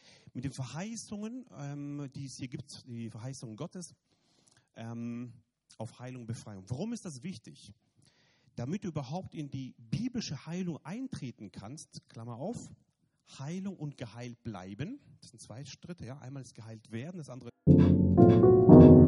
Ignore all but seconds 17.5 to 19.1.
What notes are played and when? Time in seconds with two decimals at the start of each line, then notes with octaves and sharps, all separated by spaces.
17.67 F#1 F2 D3 F3
18.17 B1 A2 F3 F4
18.43 F#4
18.68 F#1 E2 C3 D#3 F#3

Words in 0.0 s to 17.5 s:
mit den Verheißungen, ähm, die es hier gibt, die Verheißungen Gottes ähm, auf Heilung, Befreiung. Warum ist das wichtig? Damit du überhaupt in die biblische Heilung eintreten kannst, Klammer auf, Heilung und geheilt bleiben, das sind zwei Schritte, ja, einmal ist geheilt werden, das andere